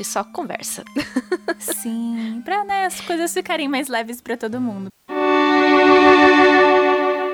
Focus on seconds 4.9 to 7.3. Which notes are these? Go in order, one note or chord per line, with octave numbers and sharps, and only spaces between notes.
D4 F#4